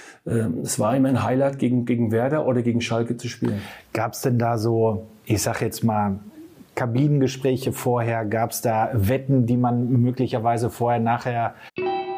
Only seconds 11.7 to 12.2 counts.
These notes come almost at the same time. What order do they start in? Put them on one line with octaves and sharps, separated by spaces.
F#4 E4 G5